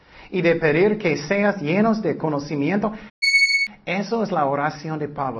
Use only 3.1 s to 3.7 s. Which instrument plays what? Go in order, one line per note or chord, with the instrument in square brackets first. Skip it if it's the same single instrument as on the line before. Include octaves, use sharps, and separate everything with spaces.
[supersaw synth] C#7